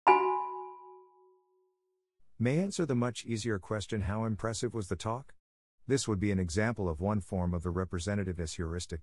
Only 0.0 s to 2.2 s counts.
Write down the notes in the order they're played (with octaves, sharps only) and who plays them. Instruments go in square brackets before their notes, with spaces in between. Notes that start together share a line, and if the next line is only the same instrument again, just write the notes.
[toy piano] F#4 G#5 B5